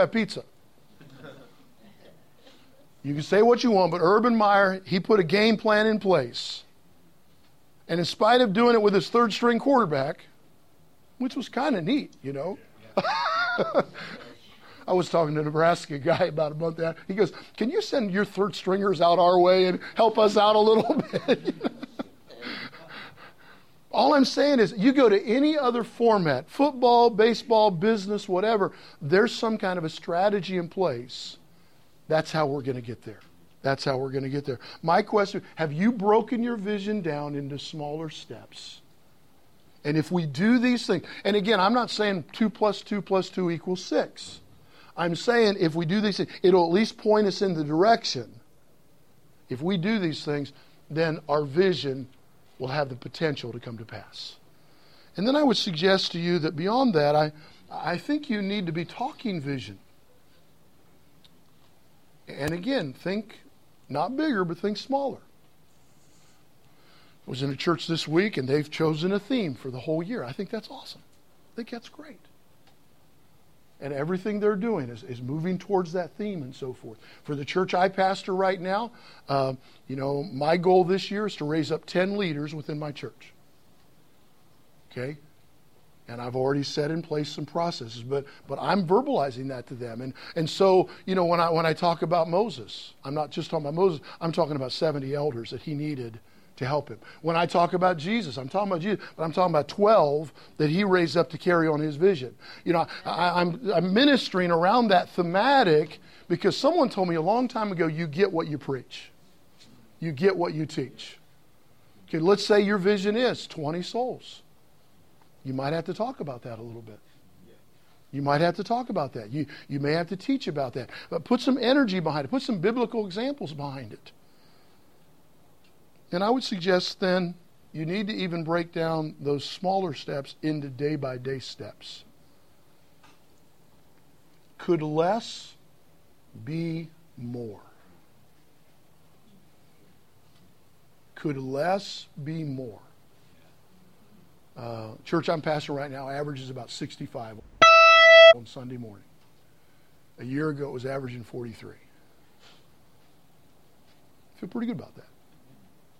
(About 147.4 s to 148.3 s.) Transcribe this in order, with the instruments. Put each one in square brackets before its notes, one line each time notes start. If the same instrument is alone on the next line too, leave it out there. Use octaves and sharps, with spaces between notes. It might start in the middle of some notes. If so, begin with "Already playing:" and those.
[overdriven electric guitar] E5